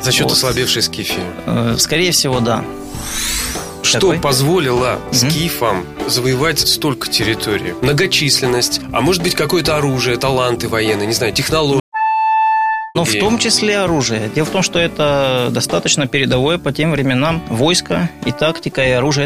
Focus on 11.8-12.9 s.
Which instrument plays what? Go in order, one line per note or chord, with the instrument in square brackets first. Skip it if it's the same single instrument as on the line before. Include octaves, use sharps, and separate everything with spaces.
[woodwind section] A5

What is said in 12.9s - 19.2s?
Но в том числе оружие. Дело в том, что это достаточно передовое по тем временам войско и тактика, и оружие.